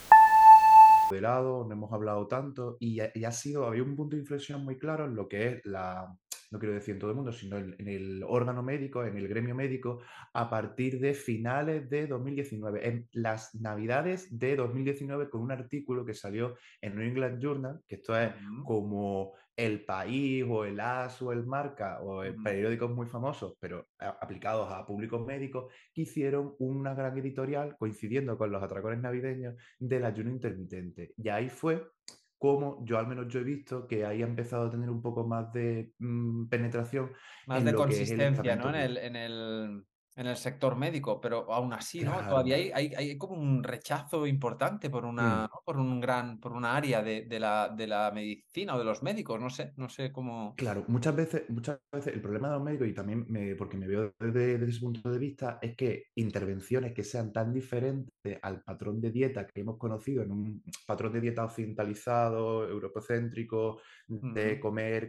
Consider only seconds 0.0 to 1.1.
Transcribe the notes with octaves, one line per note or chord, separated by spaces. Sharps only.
A5